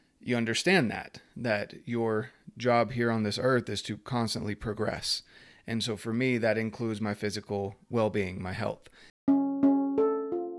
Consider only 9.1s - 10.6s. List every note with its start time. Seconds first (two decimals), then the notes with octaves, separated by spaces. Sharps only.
9.28 C#4
9.63 C#4
9.98 A4
10.32 F4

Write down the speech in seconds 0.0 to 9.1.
you understand that that your job here on this earth is to constantly progress. And so for me that includes my physical well-being, my health.